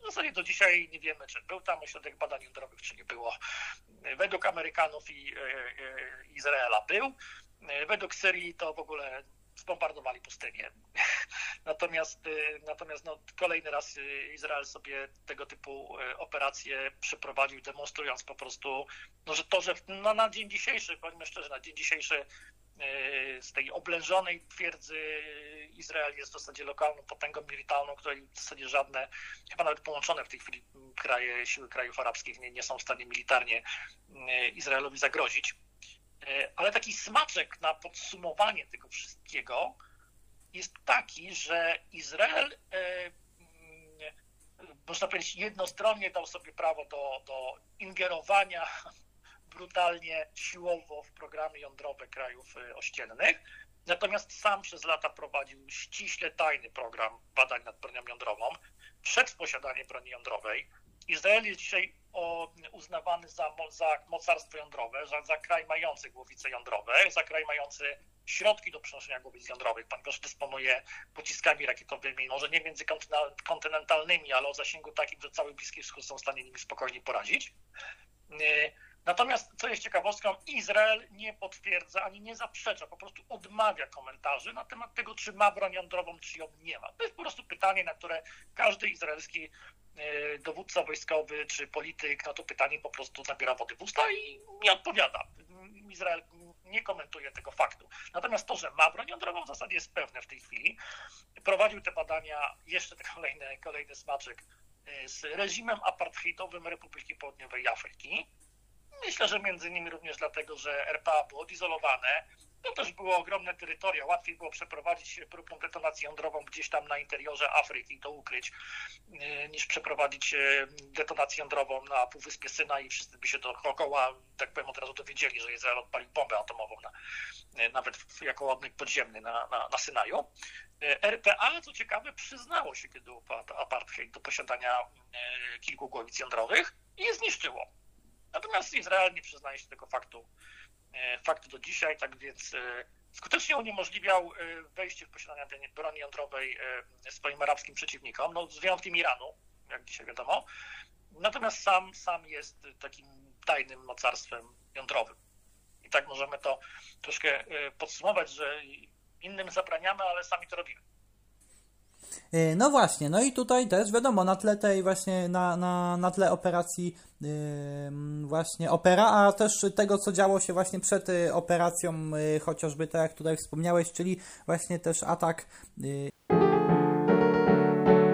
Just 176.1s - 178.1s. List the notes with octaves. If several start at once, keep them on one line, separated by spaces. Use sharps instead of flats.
D3 F3 A3 G#4
G4
G#4
D3 F3 A3
D3 F#3 A3 A#4
A#4
A#4
D3 F#3 A3
D3 F#3 A3 A4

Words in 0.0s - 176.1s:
zasadzie do dzisiaj nie wiemy, czy był tam ośrodek badań jądrowych, czy nie było. Według Amerykanów i e, e, Izraela był. Według Syrii to w ogóle zbombardowali pustynię. natomiast natomiast no, kolejny raz Izrael sobie tego typu operacje przeprowadził, demonstrując po prostu, no, że to, że no, na dzień dzisiejszy, powiedzmy szczerze, na dzień dzisiejszy z tej oblężonej twierdzy Izrael jest w zasadzie lokalną potęgą militarną, której w zasadzie żadne, chyba nawet połączone w tej chwili kraje, siły krajów arabskich nie, nie są w stanie militarnie Izraelowi zagrozić. E, ale taki smaczek na podsumowanie tego wszystkiego jest taki, że Izrael można powiedzieć, jednostronnie dał sobie prawo do, do ingerowania brutalnie, siłowo w programy jądrowe krajów y, ościennych. Natomiast sam przez lata prowadził ściśle tajny program badań nad bronią jądrową, przed posiadaniem broni jądrowej. Izrael jest dzisiaj uznawany za, za mocarstwo jądrowe, za, za kraj mający głowice jądrowe, za kraj mający środki do przenoszenia głowic jądrowych, ponieważ dysponuje pociskami rakietowymi, może nie międzykontynentalnymi, ale o zasięgu takim, że cały Bliski Wschód są w stanie nimi spokojnie poradzić. Natomiast, co jest ciekawostką, Izrael nie potwierdza ani nie zaprzecza, po prostu odmawia komentarzy na temat tego, czy ma broń jądrową, czy ją nie ma. To jest po prostu pytanie, na które każdy izraelski e, dowódca wojskowy czy polityk na to pytanie po prostu nabiera wody w usta i nie odpowiada. Izrael nie komentuje tego faktu. Natomiast to, że ma broń jądrową, w zasadzie jest pewne w tej chwili. Prowadził te badania, jeszcze te kolejne, kolejny smaczek, e, z reżimem apartheidowym Republiki Południowej Afryki Myślę, że między innymi również dlatego, że RPA było odizolowane. To też było ogromne terytoria. Łatwiej było przeprowadzić próbną detonację jądrową gdzieś tam na interiorze Afryki i to ukryć, y, niż przeprowadzić y, detonację jądrową na Półwyspie Syna i wszyscy by się dookoła, tak powiem, od razu dowiedzieli, że Izrael odpalił bombę atomową, na, y, nawet jako ładnik podziemny na, na, na Synaju. RPA, co ciekawe, przyznało się, kiedy upadł apartheid, do posiadania kilku głowic jądrowych i je zniszczyło. Natomiast Izrael nie przyznaje się tego faktu, e, faktu do dzisiaj, tak więc e, skutecznie uniemożliwiał e, wejście w posiadanie broni jądrowej swoim arabskim przeciwnikom, no, z wyjątkiem Iranu, jak dzisiaj wiadomo. Natomiast sam, sam jest takim tajnym mocarstwem jądrowym. I tak możemy to troszkę podsumować, że innym zabraniamy, ale sami to robimy. No właśnie, no i tutaj też wiadomo, na tle tej właśnie, na, na, na tle operacji właśnie opera, a też tego, co działo się właśnie przed y, operacją, y, chociażby tak jak tutaj wspomniałeś, czyli właśnie też atak y,